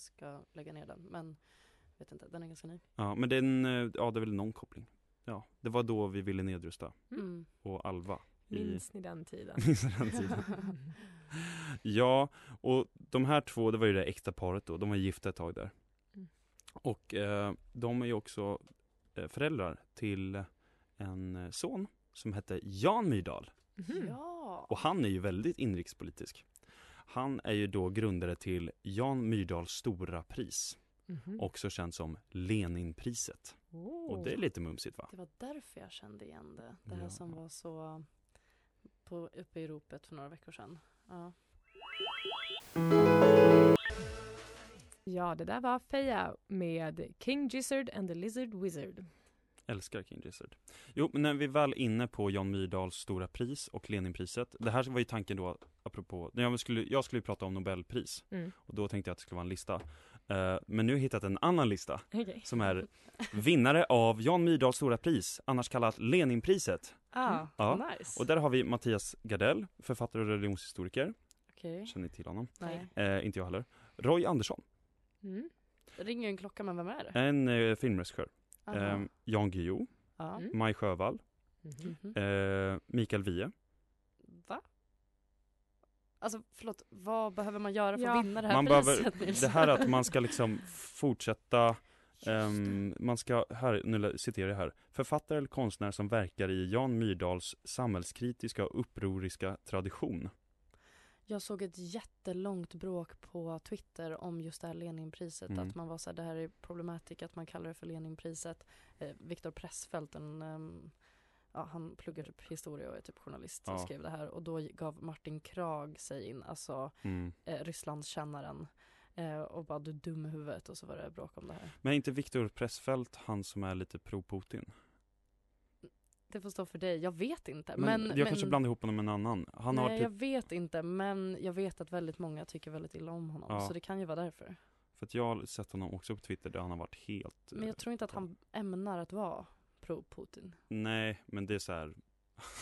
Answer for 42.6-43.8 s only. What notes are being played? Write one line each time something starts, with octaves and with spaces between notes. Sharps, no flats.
E3
E4 G#4
G#2
G#4 B4
G#2 A4 C#5
G#4 B4
E3
E4 G#4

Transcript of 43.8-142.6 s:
Ja, det där var Feja med King Gizzard and the Lizard Wizard. Älskar King Gizzard. Jo, men när vi väl är inne på Jan Myrdals stora pris och Leninpriset. Det här var ju tanken då, apropå, när jag skulle, jag skulle ju prata om Nobelpris. Mm. Och då tänkte jag att det skulle vara en lista. Eh, men nu har jag hittat en annan lista. Okej. Som är vinnare av Jan Myrdals stora pris, annars kallat Leninpriset. Ah, Ja, nice. Och där har vi Mattias Gardell, författare och religionshistoriker. Okej. Känner ni till honom? Nej. Eh, inte jag heller. Roy Andersson, Mm. Det ringer en klocka men vem är det? en eh, filmregissör. Eh, Jan Guillou, ja. Mm. Maj Sjövall, Mhm. Eh, Mikael Wiehe. Va? Alltså förlåt, vad behöver man göra för Ja. att vinna det här Man priset behöver, det här att man ska liksom fortsätta ehm, man ska, här, nu citerar jag här. Författare eller konstnär som verkar i Jan Myrdals samhällskritiska och upproriska tradition. Jag såg ett jättelångt bråk på Twitter om just det här Leninpriset. Mm. Att man var så här, det här är problematik att man kallar det för Leninpriset. Eh, Viktor Pressfeldt, en, ehm, ja, han pluggar typ historia och är typ journalist Ja. skrev det här. Och då gav Martin Krag sig in, alltså Mm. eh, Rysslandskännaren. Eh, och bara du dum i huvudet och så var det bråk om det här. Men är inte Viktor Pressfeldt han som är lite pro-Putin? Det får stå för dig, jag vet inte. Men, Men, jag men, kanske blandar ihop honom med en annan. Han nej, har typ, jag vet inte men jag vet att väldigt många tycker väldigt illa om honom. Ja. Så det kan ju vara därför. för att jag har sett honom också på Twitter där han har varit helt Men jag tror inte att han ämnar att vara pro-Putin. Nej, men det är så här.